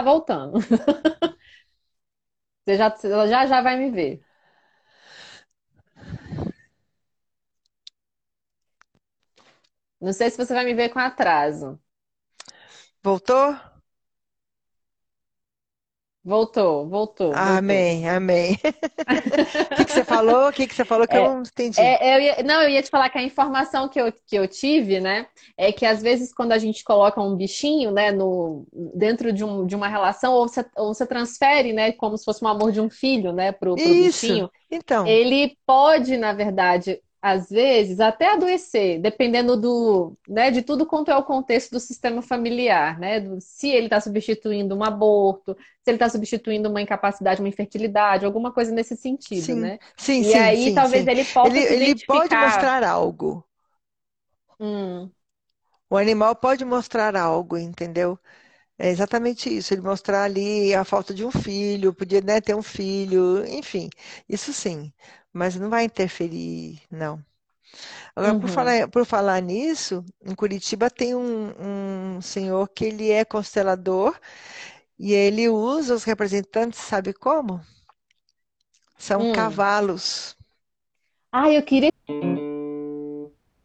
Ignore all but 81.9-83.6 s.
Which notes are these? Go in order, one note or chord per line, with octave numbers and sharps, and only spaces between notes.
D3
C#3 F3
D3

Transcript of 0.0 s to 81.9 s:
voltando. Você já, você já já vai me ver. Não sei se você vai me ver com atraso. Voltou? Voltou, voltou, voltou. Amém, amém. O que que você falou? O que que você falou que eu É, não entendi? é, eu ia- não, eu ia te falar que a informação que eu, que eu tive, né, é que às vezes quando a gente coloca um bichinho, né, no, dentro de, um, de uma relação, ou você, ou você transfere, né, como se fosse um amor de um filho, né, pro, pro Isso. bichinho, Então, ele pode, na verdade, às vezes, até adoecer, dependendo do, né, de tudo quanto é o contexto do sistema familiar, né, do- se ele está substituindo um aborto, se ele está substituindo uma incapacidade, uma infertilidade, alguma coisa nesse sentido, sim, né? sim, E sim, aí sim, talvez sim. ele possa Ele, ele pode mostrar algo. Hum, O animal pode mostrar algo, entendeu? É exatamente isso. Ele mostrar ali a falta de um filho, podia, né, ter um filho, enfim, isso sim. Mas não vai interferir, não. Agora, por uhum. falar, por falar nisso, em Curitiba tem um, um senhor que ele é constelador e ele usa os representantes, sabe como? São Hum. cavalos. Ah, eu queria